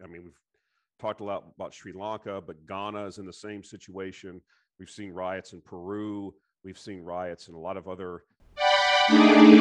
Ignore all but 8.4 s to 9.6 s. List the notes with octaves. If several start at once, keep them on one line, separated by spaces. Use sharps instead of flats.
D5 F#5 G5 B5
A3 D4 D#4 G#4 D5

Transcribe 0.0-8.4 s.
I mean, we've talked a lot about Sri Lanka, but Ghana is in the same situation. We've seen riots in Peru. We've seen riots in a lot of other